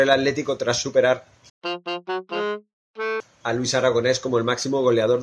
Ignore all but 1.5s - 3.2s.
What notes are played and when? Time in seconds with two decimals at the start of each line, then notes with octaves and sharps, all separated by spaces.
1.65 F3
1.87 F3
2.09 F#3
2.32 F3 G#3
2.98 A3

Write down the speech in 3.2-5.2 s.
a Luis Aragonés como el máximo goleador